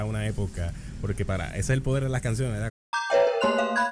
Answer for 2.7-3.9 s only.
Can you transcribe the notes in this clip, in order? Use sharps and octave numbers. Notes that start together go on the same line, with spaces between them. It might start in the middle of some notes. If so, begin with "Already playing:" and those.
A#5 D6 G6
B4 C#5 E5 G5
A#4
A3 A#3 C#5 C6 F#6 F7
F5
B5 F#6 G#6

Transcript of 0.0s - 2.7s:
a una época, porque para ese es el poder de las canciones, ¿verdad?